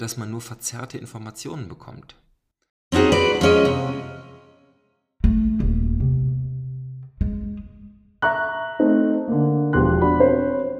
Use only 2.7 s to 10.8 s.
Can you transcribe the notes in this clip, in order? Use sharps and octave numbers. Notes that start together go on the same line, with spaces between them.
C4 C#4 D#4 F#4 G#4
F#4 B4 D5
F3 G#3 C#4 D#5
C3
A3
D#1
C3
G#3
E5 A#5 C#6 F#6
A3 C4 D#4
D3 A#3
E1 F3 G4 C6 F#6
D4 F#4 B5
C4 C5 C#5